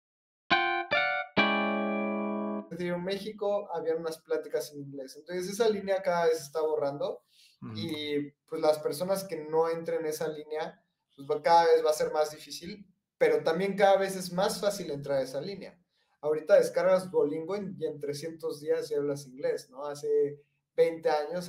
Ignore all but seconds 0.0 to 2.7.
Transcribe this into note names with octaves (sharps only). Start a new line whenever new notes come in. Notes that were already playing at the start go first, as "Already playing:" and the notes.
F4 F#5 G5
D5 F5 F#5
G#3 C#4 E4 C#5 D5 G5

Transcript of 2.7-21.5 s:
Ethereum, México, había unas pláticas en inglés. Entonces esa línea cada vez se está borrando y pues las personas que no entren en esa línea, pues cada vez va a ser más difícil pero también cada vez es más fácil entrar a esa línea. Ahorita descargas Duolingo y en 300 días ya hablas inglés, ¿no? Hace 20 años